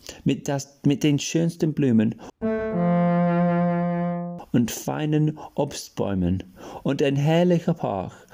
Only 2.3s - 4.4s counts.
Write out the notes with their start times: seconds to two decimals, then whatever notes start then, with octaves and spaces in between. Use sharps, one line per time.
2.42 A3
2.74 F3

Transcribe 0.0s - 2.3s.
mit, das, mit den schönsten Blumen